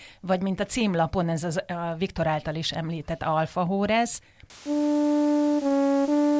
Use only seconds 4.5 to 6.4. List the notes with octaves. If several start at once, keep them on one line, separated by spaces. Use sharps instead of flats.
D4
C#4
D4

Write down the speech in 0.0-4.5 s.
Vagy mint a címlapon, ez az, a Viktor által is említett alfa hórez,